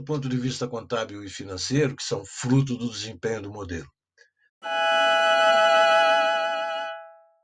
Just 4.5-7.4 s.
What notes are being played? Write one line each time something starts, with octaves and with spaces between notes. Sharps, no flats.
E5 G#5 F#6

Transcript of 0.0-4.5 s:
ponto de vista contábil e financeiro, que são fruto do desempenho do modelo.